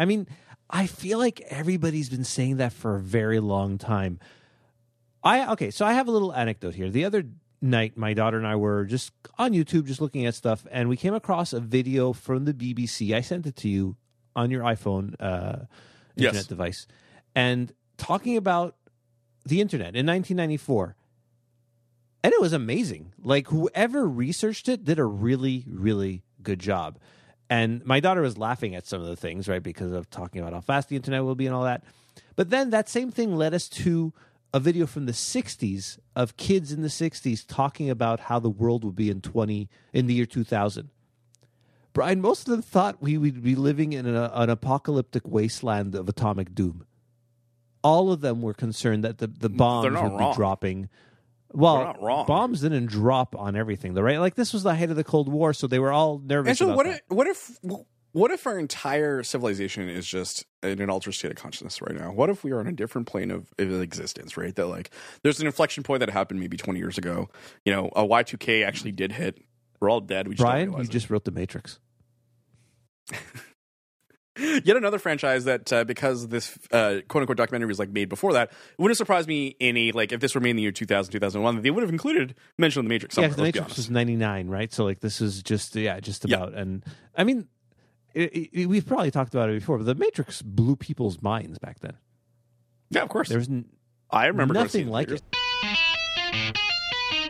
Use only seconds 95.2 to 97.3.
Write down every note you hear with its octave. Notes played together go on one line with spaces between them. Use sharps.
B4
G#3
E4
E5
F4
A2
G#4
F5
B4
D#4